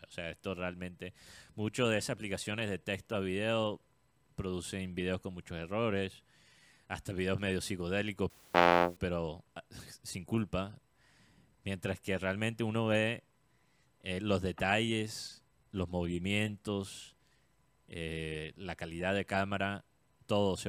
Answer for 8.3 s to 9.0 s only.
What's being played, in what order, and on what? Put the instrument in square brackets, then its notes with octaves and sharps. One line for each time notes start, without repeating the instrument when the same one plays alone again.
[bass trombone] F2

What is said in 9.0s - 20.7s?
pero ah, sin culpa. Mientras que realmente uno ve eh, los detalles, los movimientos, eh, la calidad de cámara, todo se